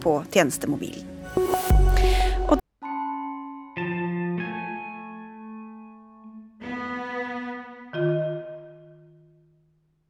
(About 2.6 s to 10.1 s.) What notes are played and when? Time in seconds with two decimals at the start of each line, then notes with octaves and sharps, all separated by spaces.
2.82 C#4 A5 B5 C6 C#7
3.77 F3 A5
4.38 A3 G#5
6.61 B3
7.93 D#3 F4 D#5